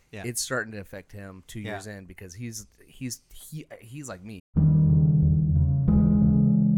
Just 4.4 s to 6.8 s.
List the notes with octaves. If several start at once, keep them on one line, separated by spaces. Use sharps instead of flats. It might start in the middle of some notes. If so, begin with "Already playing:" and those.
E2 D#3 G3
C#3
E2
C#3
D#2 E3 G#3
C#3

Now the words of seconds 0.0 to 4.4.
Yeah. It's starting to affect him two Yeah. years in because he's he's he he's like me.